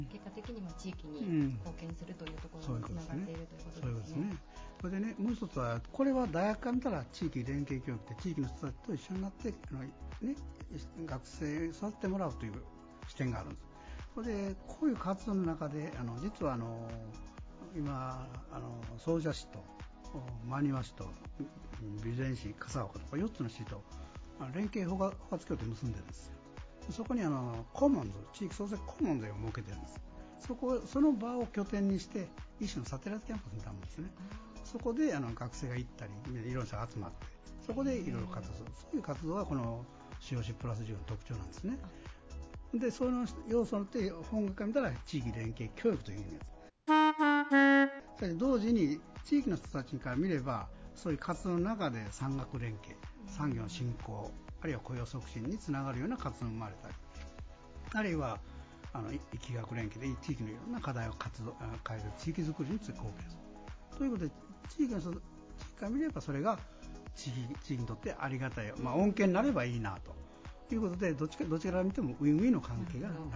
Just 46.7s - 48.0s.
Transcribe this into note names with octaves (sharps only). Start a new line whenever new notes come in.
D#4
D#4
D4
C#4